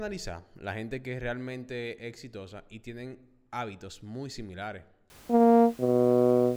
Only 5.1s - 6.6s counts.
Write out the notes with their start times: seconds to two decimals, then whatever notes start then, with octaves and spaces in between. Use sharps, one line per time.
5.30 A#3
5.80 B2